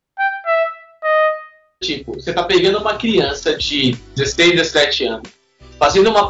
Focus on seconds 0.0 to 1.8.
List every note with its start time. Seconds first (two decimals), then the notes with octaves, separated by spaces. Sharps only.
0.19 G5
0.47 E5
1.04 D#5